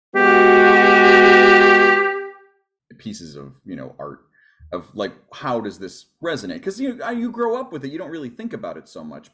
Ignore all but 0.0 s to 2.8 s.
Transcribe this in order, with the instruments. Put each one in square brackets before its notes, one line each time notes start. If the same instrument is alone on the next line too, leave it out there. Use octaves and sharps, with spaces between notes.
[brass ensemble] G#3 B3 F#4 [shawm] G4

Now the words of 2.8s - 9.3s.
pieces of you know art of like how does this resonate? Because you know, you grow up with it, you don't really think about it so much.